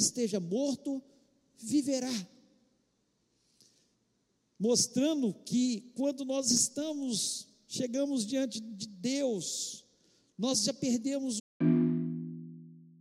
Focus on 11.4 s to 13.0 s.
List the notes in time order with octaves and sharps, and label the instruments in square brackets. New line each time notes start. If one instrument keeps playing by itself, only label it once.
[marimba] E3 B3 D4 F4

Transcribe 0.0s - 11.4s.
esteja morto, viverá. Mostrando que quando nós estamos, chegamos diante de Deus, nós já perdemos